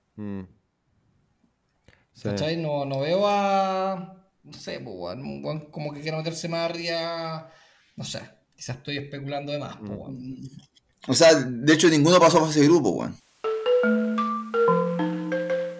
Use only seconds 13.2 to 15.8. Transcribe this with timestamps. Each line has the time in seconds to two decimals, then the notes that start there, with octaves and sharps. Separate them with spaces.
13.44 A4
13.66 B4
13.83 A3
14.18 D6
14.54 A#4
14.68 F3
14.99 D#4
15.32 C5
15.50 C5